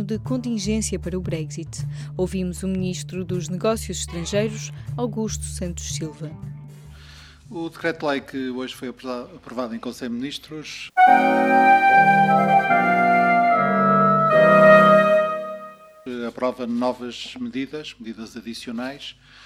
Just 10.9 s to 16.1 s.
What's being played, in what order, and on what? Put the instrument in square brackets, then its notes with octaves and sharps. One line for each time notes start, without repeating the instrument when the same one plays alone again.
[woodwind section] F#5
B2 F#3 A3 C4 D#4 G5
C2 C3 D#3 G3
E5
F5
G5
G5
E2 B2 F#3 B3 D4 F5
F#2 D3 G3 A#3 E5
E2 C3 E3 G3 A#3 D#5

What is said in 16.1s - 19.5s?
eh, aprova novas medidas, medidas adicionais,